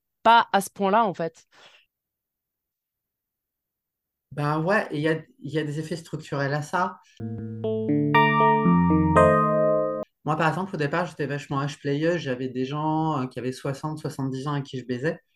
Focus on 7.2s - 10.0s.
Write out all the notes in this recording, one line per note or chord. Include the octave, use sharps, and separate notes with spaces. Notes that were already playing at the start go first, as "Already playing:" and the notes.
Already playing: A2 A#3
A2
A3
D3
A3 A#5 D6
A3
F2
D#3
A3 C5 D#5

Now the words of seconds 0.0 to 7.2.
pas à ce point-là, en fait. Ben ouais, il y a, y a des effets structurels à ça.